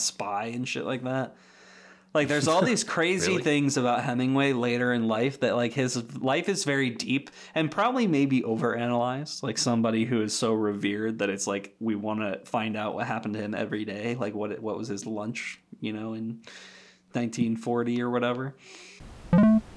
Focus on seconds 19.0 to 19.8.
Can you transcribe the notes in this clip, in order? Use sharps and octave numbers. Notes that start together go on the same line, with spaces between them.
F3
G#3
A3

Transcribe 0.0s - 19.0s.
spy and shit like that like there's all these crazy really? things about Hemingway later in life that like his life is very deep and probably maybe overanalyzed. Like somebody who is so revered that it's like we want to find out what happened to him every day. Like what what was his lunch, you know, in 1940 or whatever.